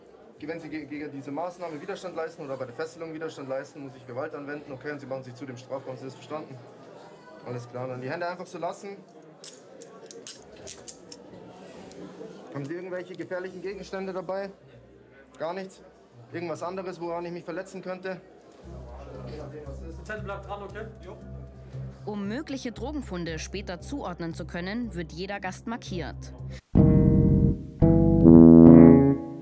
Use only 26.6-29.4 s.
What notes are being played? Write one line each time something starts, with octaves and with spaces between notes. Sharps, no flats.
F#1 C2 D#3
G1 E3
E2
C#3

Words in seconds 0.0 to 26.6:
wenn Sie ge- gegen diese Maßnahme Widerstand leisten oder bei der Fesselung Widerstand leisten, muss ich Gewalt anwenden. Okay, und Sie machen sich zu dem strafbar. Haben Sie das verstanden? Alles klar, dann die Hände einfach so lassen. Haben Sie irgendwelche gefährlichen Gegenstände dabei? Gar nichts? Irgendwas anderes, woran ich mich verletzen könnte? Zettel bleibt dran, okay? Jo. Um mögliche Drogenfunde später zuordnen zu können, wird jeder Gast markiert.